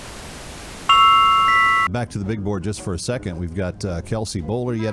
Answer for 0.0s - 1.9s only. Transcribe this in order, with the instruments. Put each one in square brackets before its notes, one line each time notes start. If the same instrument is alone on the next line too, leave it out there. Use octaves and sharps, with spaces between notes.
[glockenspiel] C#6 E6 C7 F7
B6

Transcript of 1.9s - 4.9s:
back to the big board just for a second. We've got Kelsey Bolar yet